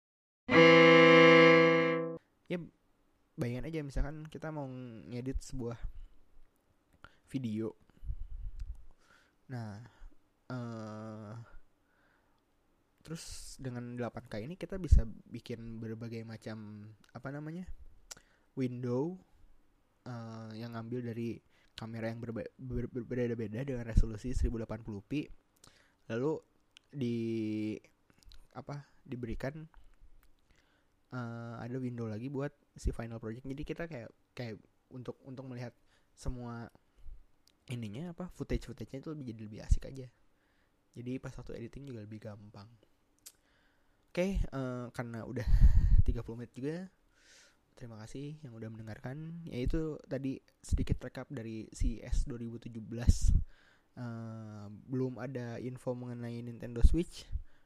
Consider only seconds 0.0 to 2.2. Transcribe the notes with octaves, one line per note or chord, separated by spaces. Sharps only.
E3 C4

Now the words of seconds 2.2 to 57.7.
ya bayangin aja misalkan kita mau ngedit sebuah video. Nah, uh, terus dengan 8K ini kita bisa bikin berbagai macam apa namanya window uh, yang ngambil dari kamera yang berbe ber berbeda-beda dengan resolusi 1080p. Lalu di apa diberikan uh, ada window lagi buat si final project. Jadi kita kayak kayak untuk untuk melihat semua ininya apa footage footage-nya itu lebih jadi lebih asik aja. Jadi pas waktu editing juga lebih gampang. Oke okay, uh, eh, karena udah 30 menit juga terima kasih yang udah mendengarkan. Yaitu tadi sedikit rekap dari CES 2017 uh, belum ada info mengenai Nintendo Switch